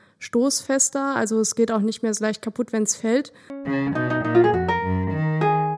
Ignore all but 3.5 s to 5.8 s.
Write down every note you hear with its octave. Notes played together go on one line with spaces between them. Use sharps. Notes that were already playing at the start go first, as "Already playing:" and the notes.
Already playing: C#4
C#3
B2 D#4
D#4
A#2 D#4
F4
G#4
F2 F#4
A#4
F#2
D#3
G#4